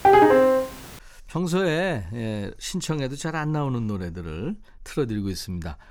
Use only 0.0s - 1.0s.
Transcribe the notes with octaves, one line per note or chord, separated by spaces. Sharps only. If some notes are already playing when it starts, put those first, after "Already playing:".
G4
G#4
D#4
C4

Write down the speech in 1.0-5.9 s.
평소에 예, 신청해도 잘안 나오는 노래들을 틀어드리고 있습니다.